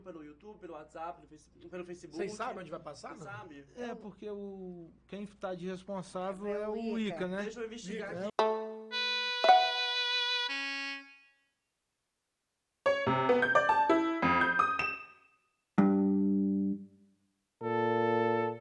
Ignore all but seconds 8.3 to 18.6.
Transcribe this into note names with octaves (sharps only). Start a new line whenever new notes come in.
A3
B4
E5 F#5
C#4
C#5
C3
B3
G6
D5
A5
E4
F2
G6
D#6
E7
G2
A#2 A4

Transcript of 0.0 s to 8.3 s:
Pelo YouTube, pelo WhatsApp, pelo Face- pelo Facebook? Vocês sabem onde vai passar? Não? sabe? É, porque o quem tá de responsável É é o Ica. Ica, né? Deixa eu investigar É aqui.